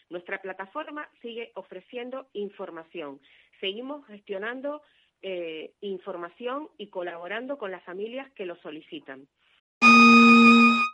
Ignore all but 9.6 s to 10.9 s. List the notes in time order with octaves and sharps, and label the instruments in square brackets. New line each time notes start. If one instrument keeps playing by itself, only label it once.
[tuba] A#3 [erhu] D#6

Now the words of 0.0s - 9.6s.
Nuestra plataforma sigue ofreciendo información. Seguimos gestionando eh, información y colaborando con las familias que lo solicitan.